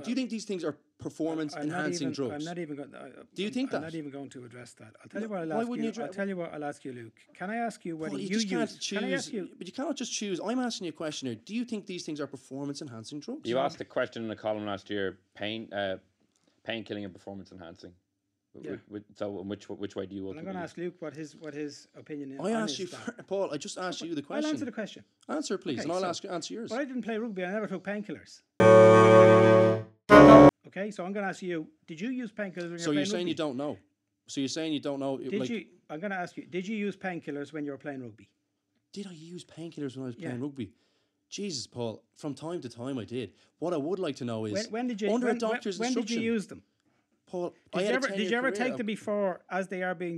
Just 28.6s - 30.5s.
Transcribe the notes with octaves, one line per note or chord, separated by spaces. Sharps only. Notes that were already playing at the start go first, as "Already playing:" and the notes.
Already playing: A2 F#3
D2 C#3 F#3 G#3
A3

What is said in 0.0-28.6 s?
Do you think these things are performance I'm enhancing even, drugs? I'm not even going. Uh, Do you think that? I'm not even going to address that. I'll tell you what I'll why ask wouldn't you. you address- I'll tell you what I'll ask you, Luke. Can I ask you whether Paul, you, you, just can't choose. Can I ask you? But you cannot just choose. I'm asking you a question here. Do you think these things are performance enhancing drugs? You asked the question in a column last year: pain, uh, pain killing and performance enhancing. Yeah. Wh- wh- So, which which way do you I'm going to ask Luke what his what his opinion is. I on asked you, for, Paul. I just asked you the question. I'll question. answer the question. Answer, please, Okay, and I'll so- ask you answer yours. But I didn't play rugby. I never took painkillers.